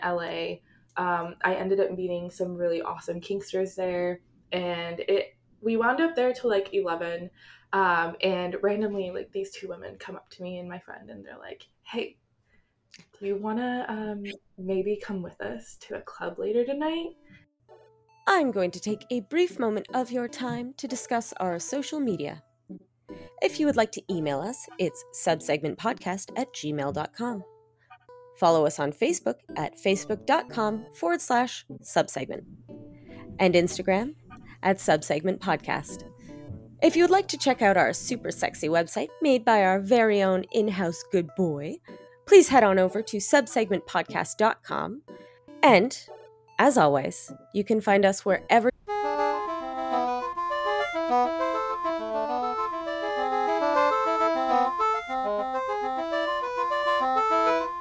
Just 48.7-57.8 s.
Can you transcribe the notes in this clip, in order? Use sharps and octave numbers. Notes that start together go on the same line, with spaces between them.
G#4
D4
G#4
F4
E4
C4
E4
B3
B4
F4
F4
D5
G#4
F5
E4
B3
E4
C5
A4
F4
E4
A3
D4
B3
A4
F4
E4
D5
G#4
C4
G#4
E4
D4
C5
A4
E4
E4
C4
B3
F4
A4
F5
C4
G#3
C4
C5
G#4
C4
E4
D5
F4
B4
F4
D5
F4
C4
A4
E4
B4
F4